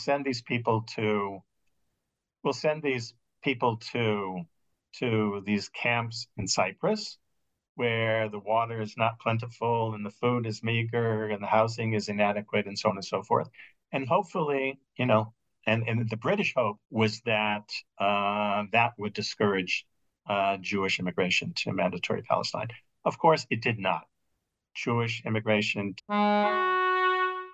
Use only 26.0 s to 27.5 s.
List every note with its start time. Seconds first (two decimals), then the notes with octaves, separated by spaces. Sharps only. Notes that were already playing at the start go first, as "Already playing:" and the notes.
26.11 G#3
26.45 F#4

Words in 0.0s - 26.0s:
send these people to we'll send these people to to these camps in Cyprus where the water is not plentiful and the food is meager and the housing is inadequate and so on and so forth. And hopefully, you know, and, and the British hope was that uh, that would discourage uh, Jewish immigration to mandatory Palestine. Of course, it did not. Jewish immigration